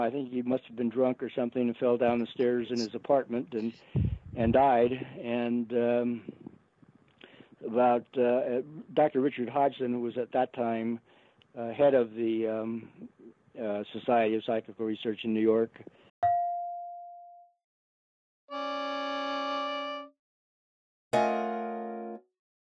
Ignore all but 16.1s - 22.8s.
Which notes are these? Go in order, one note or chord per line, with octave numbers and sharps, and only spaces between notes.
F5
C#4 D5
A3 C#4 F4 A#4 D#5 F#5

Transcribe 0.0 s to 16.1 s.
I think he must have been drunk or something, and fell down the stairs in his apartment and and died. And um, about uh, Dr. Richard Hodgson, who was at that time uh, head of the um, uh, Society of Psychical Research in New York,